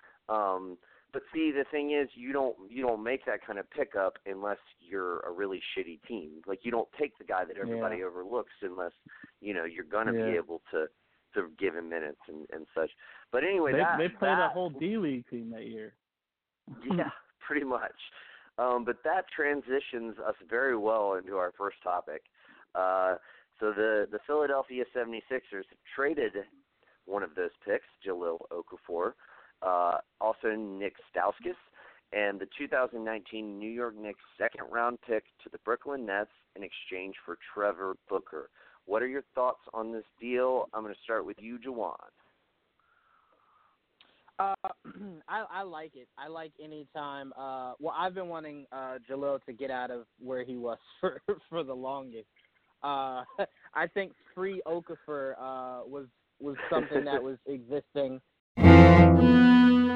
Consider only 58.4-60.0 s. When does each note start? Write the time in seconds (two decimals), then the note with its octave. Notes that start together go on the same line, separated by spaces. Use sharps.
58.59 F2 E3 F3
59.17 B3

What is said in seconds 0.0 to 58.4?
Um, but see, the thing is, you don't you don't make that kind of pickup unless you're a really shitty team. Like you don't take the guy that everybody Yeah. overlooks unless you know you're gonna be able to to give him minutes and and such. But anyway, They that they played that, a whole D League team that year. yeah, pretty much. Um, but that transitions us very well into our first topic. Uh, so the the Philadelphia 76ers have traded one of those picks, Jahlil Okafor, uh, also Nik Stauskas, and the 2019 New York Knicks second round pick to the Brooklyn Nets in exchange for Trevor Booker. What are your thoughts on this deal? I'm going to start with you, Jawan. Uh, I I like it. I like any time. Uh, well, I've been wanting uh, Jahlil to get out of where he was for for the longest. Uh, I think free Okafor uh, was was something that was existing